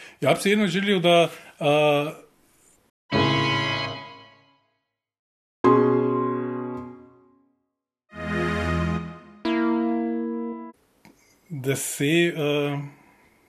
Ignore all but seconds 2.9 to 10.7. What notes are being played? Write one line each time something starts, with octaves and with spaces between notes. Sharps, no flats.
G#1 A2 C#3 C#4 B5 C6
B2 C#4 G#4 C6
E2 G#3 F4 D#5
A#3 E4